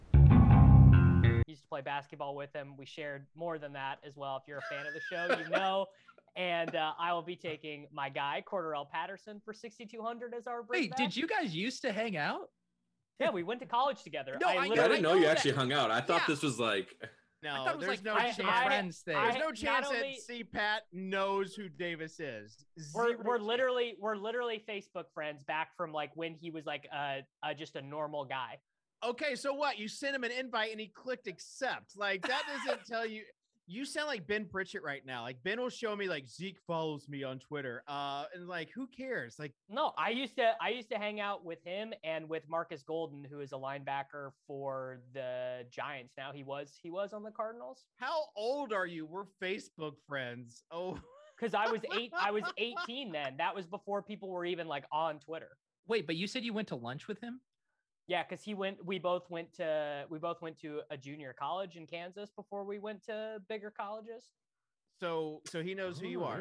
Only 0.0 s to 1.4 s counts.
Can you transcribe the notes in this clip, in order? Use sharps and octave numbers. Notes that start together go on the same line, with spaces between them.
C#2
D#1 A1 B3
G1 C2
F2
A#2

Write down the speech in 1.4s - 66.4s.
Used to play basketball with him. We shared more than that as well. If you're a fan of the show, you know. And uh, I will be taking my guy Cordarrelle Patterson for 6,200 as our bring wait back. did you guys used to hang out Yeah, we went to college together. No, I I didn't know know you that- actually hung out. I thought Yeah. this was like i No, thought it was there's like no I- friends, chance. I- friends thing there's no chance only- that CPAT knows who Davis is. we're, we're literally we're literally Facebook friends back from like when he was like uh, uh just a normal guy. okay. So what? You sent him an invite and he clicked accept. Like that doesn't tell you. You sound like Ben Pritchett right now. Like Ben will show me like Zeke follows me on Twitter. Uh, and like who cares? Like no, I used to I used to hang out with him and with Marcus Golden, who is a linebacker for the Giants. Now he was he was on the Cardinals. How old are you? We're Facebook friends. Oh, because I was eight. I was 18 then. That was before people were even like on Twitter. Wait, but you said you went to lunch with him? Yeah, because he went. We both went to. We both went to a junior college in Kansas before we went to bigger colleges. So, so he knows who you Oh, are.